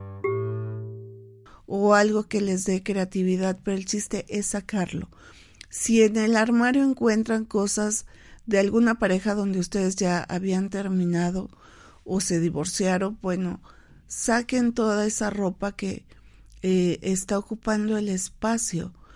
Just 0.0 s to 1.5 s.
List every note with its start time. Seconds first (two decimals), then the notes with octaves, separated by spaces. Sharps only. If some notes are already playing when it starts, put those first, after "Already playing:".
Already playing: G2
0.24 A2 G4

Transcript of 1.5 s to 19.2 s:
o algo que les dé creatividad, pero el chiste es sacarlo. Si en el armario encuentran cosas de alguna pareja donde ustedes ya habían terminado o se divorciaron, bueno, saquen toda esa ropa que eh, está ocupando el espacio